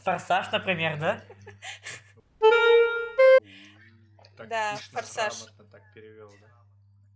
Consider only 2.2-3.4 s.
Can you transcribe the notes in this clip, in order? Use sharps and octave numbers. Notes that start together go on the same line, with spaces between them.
A4
A#4
C5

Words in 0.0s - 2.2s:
Форсаж, например, да?